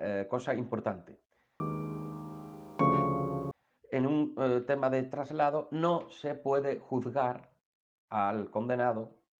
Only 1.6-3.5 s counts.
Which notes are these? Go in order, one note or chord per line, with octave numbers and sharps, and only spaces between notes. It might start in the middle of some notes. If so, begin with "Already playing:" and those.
Already playing: D#2 D#3 G#3 D6
D2 C#3 F3 A3 D4 C#6